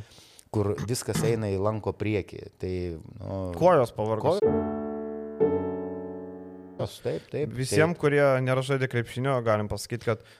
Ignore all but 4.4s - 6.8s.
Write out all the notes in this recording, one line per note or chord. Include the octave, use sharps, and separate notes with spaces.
D2 D3 A4
F#2 D3 A4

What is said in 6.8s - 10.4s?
Kojos, taip, taip. Visiems, taip. kurie nėra žaidę krepšinio, galim pasakyti, kad